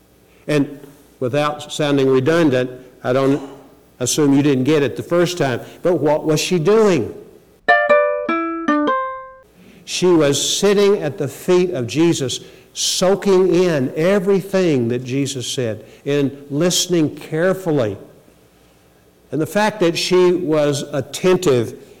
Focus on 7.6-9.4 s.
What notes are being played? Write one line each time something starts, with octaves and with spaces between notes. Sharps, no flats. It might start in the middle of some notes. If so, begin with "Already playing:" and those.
D5 F5
B4 D5
E4
D4
C5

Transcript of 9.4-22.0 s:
She was sitting at the feet of Jesus, soaking in everything that Jesus said and listening carefully. And the fact that she was attentive